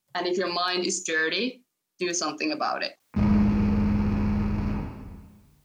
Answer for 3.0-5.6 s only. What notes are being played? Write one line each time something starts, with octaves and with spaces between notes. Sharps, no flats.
D1 G#1 F2 G#3